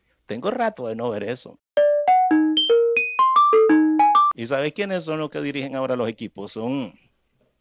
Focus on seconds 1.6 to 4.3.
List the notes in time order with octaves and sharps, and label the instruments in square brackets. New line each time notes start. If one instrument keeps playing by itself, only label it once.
[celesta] D5
F#5
D#4
G7
A#4
D#7
C6
D6
A4
D#4
G#5
D6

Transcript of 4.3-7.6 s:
¿Y sabes quiénes son los que dirigen ahora los equipos? Son